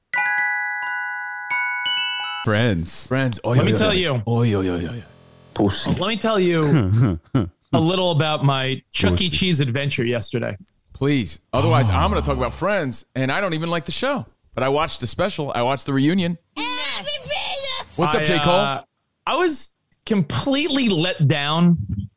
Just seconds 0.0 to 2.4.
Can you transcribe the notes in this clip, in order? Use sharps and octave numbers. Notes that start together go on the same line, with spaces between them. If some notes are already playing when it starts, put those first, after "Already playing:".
G#5 B5 F#6 B6
G#6
B6
B5 F#6
B5 F#6 C#7
F#7
E7
G#5 E6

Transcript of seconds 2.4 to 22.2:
Friends. Friends. Oy, Let me oy, tell oy. you. Oy, oy, oy, oy. Let me tell you a little about my Chuck E. Cheese adventure yesterday. Please. Otherwise, I'm going to talk about friends, and I don't even like the show. But I watched the special. I watched the reunion. What's up, I, J. Cole? uh, I was completely let down